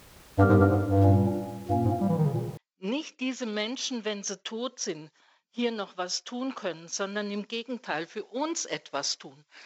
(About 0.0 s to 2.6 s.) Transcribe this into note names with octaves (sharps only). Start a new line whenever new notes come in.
G2 G3 B3 G4 A#4
G#2
G2
G#2
G2
A#2 G3 C#4
G2 A#2 A#3 C#4
G#2
G3
E3
D#3
C#3
A#2